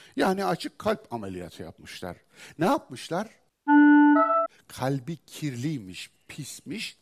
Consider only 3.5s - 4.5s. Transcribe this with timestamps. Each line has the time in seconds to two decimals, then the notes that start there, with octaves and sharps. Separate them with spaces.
3.68 D4
4.16 E5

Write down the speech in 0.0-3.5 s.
Yani açık kalp ameliyatı yapmışlar. Ne yapmışlar?